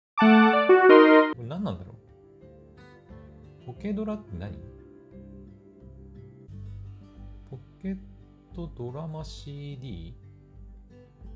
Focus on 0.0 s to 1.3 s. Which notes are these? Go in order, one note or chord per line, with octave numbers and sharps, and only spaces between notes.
A3 F#5 A5 D6
D5
F#4
D#4 A#4 D#5 C6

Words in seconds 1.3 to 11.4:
これ何なんだろう？ポケドラって何？ポケッ トドラマ CD?